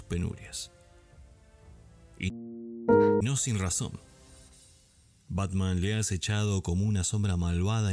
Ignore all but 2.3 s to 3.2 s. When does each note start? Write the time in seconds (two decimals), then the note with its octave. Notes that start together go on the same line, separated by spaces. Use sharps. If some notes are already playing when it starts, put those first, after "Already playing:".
Already playing: A#2
2.88 G#2 G#3 A#4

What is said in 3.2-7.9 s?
no sin razón. Batman le ha acechado como una sombra malvada